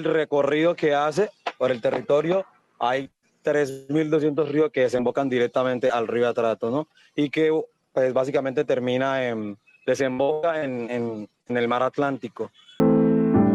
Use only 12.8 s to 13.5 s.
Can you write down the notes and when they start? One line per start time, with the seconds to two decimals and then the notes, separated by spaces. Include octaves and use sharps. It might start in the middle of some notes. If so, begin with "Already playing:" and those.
Already playing: E3 A3 C4
13.34 A2 G3 D4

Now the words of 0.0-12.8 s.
recorrido que hace por el territorio hay 3.200 ríos que desembocan directamente al río Atrato, ¿no? Y que pues básicamente termina en, desemboca en, en el mar Atlántico.